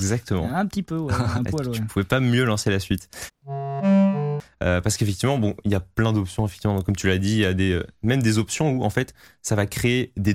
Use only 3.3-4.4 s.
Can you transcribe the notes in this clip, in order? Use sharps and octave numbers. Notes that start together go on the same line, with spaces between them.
C#3
G3
D3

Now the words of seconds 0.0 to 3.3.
exactement. un petit peu, ouais, un Et poil, tu, ouais. tu pouvais pas mieux lancer la suite